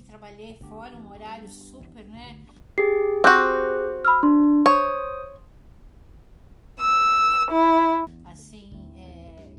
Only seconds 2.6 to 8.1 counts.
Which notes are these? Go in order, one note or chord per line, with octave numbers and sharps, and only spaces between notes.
G4 G#4 C7
C4 F#4 D6 F#6 G6
B5 E6 F6
D4 C6
C5 C#5 D#6
E6
E4